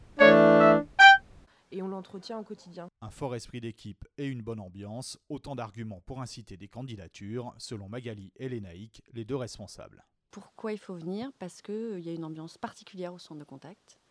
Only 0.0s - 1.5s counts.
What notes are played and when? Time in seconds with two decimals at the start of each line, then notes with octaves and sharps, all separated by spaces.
0.20 E3 A3 D4 C#5
0.60 E5
1.00 G5